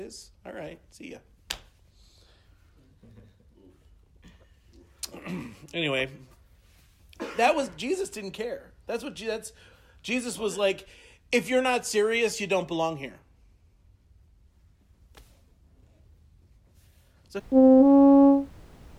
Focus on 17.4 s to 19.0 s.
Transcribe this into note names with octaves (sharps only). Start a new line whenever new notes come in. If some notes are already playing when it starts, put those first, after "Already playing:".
C4
C#4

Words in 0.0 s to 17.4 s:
is? All right. See ya. anyway, that was Jesus didn't care. That's what that's Jesus was like. If you're not serious, you don't belong here. So